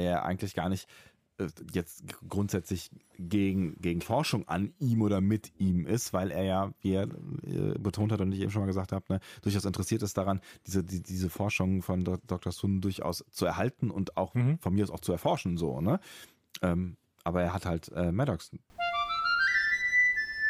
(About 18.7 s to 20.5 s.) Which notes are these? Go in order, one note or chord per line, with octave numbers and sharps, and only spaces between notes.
F5
D6
E6
F6
G6
B6
A6
B6
B6
A6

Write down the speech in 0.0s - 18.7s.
ja eigentlich gar nicht äh, jetzt grundsätzlich gegen, gegen Forschung an ihm oder mit ihm ist, weil er ja, wie er äh, betont hat und ich eben schon mal gesagt habe, ne, durchaus interessiert ist daran, diese, die, diese Forschung von Dr. Sun durchaus zu erhalten und auch mhm. von mir aus auch zu erforschen, so, ne? Ähm, aber er hat halt äh, Maddox